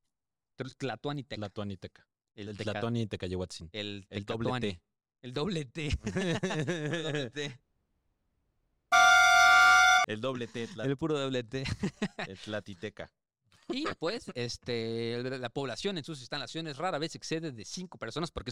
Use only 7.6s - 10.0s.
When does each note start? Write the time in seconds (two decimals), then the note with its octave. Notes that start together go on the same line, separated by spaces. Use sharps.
8.93 F5 F#5 D6